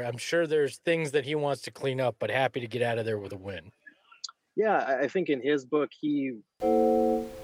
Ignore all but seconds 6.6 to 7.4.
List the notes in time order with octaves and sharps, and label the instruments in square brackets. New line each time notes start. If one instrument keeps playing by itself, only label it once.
[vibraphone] A#3 E4 A4 C5 F#5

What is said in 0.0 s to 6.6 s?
I'm sure there's things that he wants to clean up, but happy to get out of there with a win. Yeah, I think in his book he